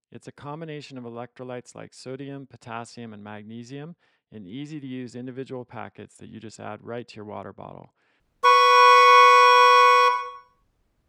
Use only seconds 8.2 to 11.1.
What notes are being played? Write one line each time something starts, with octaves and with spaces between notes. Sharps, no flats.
B4 C#6